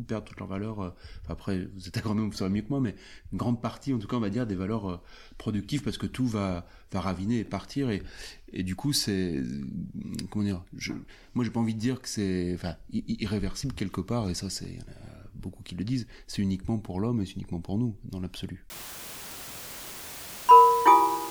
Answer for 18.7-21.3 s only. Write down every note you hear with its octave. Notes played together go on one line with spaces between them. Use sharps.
A#4 B5
E4 F4 G4 G#5 D#6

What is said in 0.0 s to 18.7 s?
perdre toute leur valeur. Euh, après, vous êtes agronome, vous saurez mieux que moi, mais une grande partie, en tout cas, on va dire, des valeurs euh, productives parce que tout va, va raviner et partir. Et, et du coup, c'est, comment dire, je, moi, j'ai pas envie de dire que c'est, enfin, irréversible quelque part, et ça, c'est, beaucoup qui le disent, c'est uniquement pour l'homme et c'est uniquement pour nous, dans l'absolu.